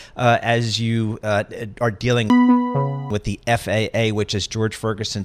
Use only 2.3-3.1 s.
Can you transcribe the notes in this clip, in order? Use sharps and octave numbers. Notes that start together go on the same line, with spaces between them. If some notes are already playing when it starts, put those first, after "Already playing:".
Already playing: B3 B5
B3
C#3